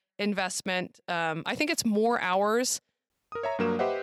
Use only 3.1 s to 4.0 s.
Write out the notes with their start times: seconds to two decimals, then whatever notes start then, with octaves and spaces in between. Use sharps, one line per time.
3.32 A#4 D#6
3.43 C#5 E5 A#5
3.59 G2 F#3 A#3 A#4 E7
3.79 G4 B4 C5 D#5 E5 F#5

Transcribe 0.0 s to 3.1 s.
investment. Um, I think it's more hours